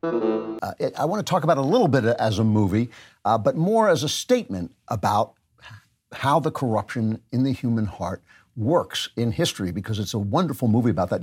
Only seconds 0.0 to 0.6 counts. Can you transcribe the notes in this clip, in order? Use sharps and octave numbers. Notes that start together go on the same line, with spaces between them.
E3
A#2
A2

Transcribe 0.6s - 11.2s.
Uh, it, I want to talk about it a little bit as a movie, uh, but more as a statement about how the corruption in the human heart works in history because it's a wonderful movie about that.